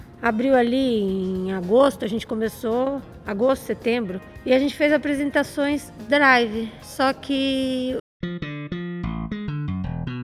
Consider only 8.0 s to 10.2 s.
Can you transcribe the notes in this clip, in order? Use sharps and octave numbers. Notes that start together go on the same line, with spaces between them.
F3
D3
F3
A1
G#3
D3
F#2
E1
B2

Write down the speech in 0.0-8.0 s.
Abriu ali em agosto, a gente começou, agosto, setembro, e a gente fez apresentações drive. Só que